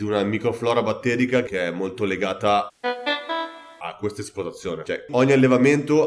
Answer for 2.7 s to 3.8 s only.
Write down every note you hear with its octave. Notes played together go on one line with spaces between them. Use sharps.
B3
D4
E4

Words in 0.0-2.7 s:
una microflora batterica che è molto legata